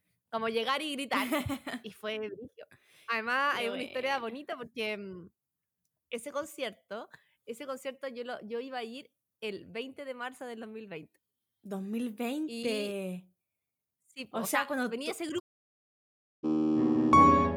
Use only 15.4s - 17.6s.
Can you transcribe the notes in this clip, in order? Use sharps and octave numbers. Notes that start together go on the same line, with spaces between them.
D#2
B2
E2 G2 C#4 C#6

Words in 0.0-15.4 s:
como llegar y gritar. y fue brillo. Además, hay una historia bonita porque mm, ese concierto, ese concierto yo, lo, yo iba a ir el 20 de marzo del 2020. 2020. Sí, o, sea, cuando, venía ese grupo.